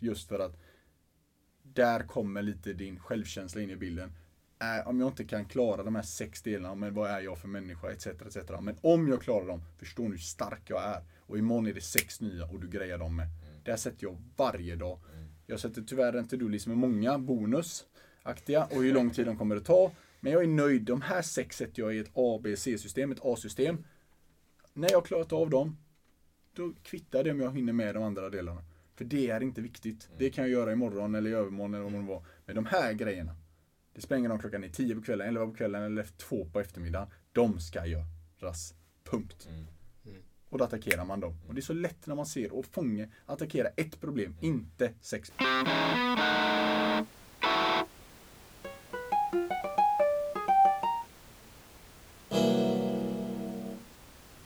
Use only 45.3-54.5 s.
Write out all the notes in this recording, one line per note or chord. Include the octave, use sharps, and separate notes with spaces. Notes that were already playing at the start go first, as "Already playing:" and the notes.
C4 G4
E3 C#4 D#4 G#4
B3
A3 D#4 A#4 F#5
E4 F#4 A4 B4
C#5
B4
G#5
F4
F#5
D5
G#5
D5
G#4
G5
D5
A#5
C2 E3 F#3 A#3